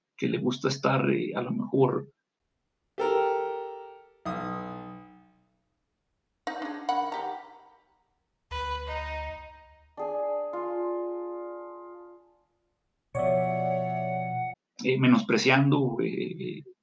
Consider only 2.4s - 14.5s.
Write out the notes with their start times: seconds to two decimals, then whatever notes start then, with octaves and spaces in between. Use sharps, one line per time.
2.98 G4 A4 A#4
4.26 B1 D#6
6.47 D#4 F#5
6.62 D4 G#4
6.89 D#3 F#5 B5
7.12 D#3 G4 A#5
8.51 D2 B4
8.87 D#4
9.97 D4 G#4 G#5
10.53 F4
13.15 B2 F3 C#5 D5 E5 F#5